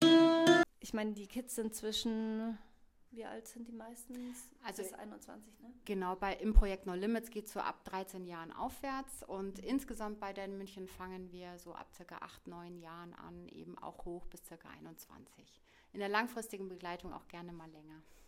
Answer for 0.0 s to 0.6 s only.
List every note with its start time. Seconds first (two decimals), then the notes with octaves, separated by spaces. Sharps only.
0.02 E4
0.47 F4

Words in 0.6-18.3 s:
ich meine, die Kids sind zwischen wie alt sind die meistens? Also bis 21, ne? Genau, bei, im Projekt No Limits geht es so ab 13 Jahren aufwärts und insgesamt bei den München fangen wir so ab circa 8, 9 Jahren an, eben auch hoch bis circa 21. In der langfristigen Begleitung auch gerne mal länger.